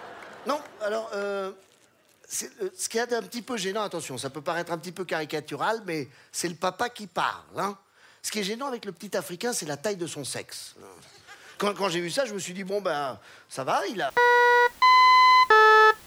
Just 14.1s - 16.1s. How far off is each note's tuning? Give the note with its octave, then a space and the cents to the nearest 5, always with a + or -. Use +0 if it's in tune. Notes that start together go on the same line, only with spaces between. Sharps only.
B4 -35
B5 +45
A4 -25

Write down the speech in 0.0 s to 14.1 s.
Non, alors, euh, ce qui est un petit peu gênant, attention, ça peut paraître un petit peu caricatural, mais c'est le papa qui parle. Hein. Ce qui est gênant avec le petit Africain, c'est la taille de son sexe. Quand, j'ai vu ça, je me suis dit, bon, ben, ça va,